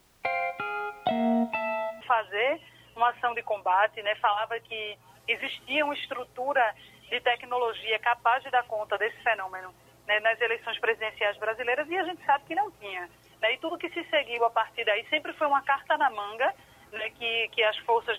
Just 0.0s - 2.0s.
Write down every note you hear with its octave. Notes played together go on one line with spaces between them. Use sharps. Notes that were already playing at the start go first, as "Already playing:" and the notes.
C5 F5 G5
G#4 F6
A#3 E5 F#5
E5 A5